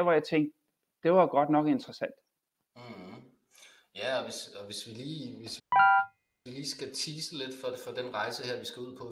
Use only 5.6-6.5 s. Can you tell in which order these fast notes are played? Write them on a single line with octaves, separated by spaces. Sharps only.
B5 G5 F6